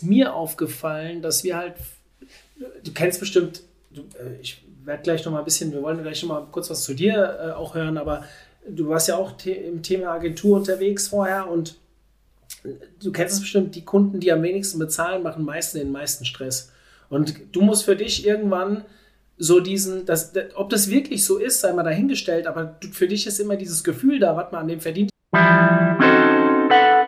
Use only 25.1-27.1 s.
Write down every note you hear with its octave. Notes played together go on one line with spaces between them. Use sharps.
E3 F3 G3 E4
C4 C#4 D#4 F#4 A4 C5
A4 B4 F#5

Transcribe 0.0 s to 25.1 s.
mir aufgefallen, dass wir halt du kennst bestimmt, du, äh, ich werde gleich noch mal ein bisschen, wir wollen gleich noch mal kurz was zu dir äh, auch hören, aber du warst ja auch im Thema Agentur unterwegs vorher und du kennst es bestimmt, die Kunden, die am wenigsten bezahlen, machen meistens den meisten Stress. Und du musst für dich irgendwann so diesen, das, ob das wirklich so ist, sei mal dahingestellt, aber für dich ist immer dieses Gefühl da, warte mal, an dem verdiene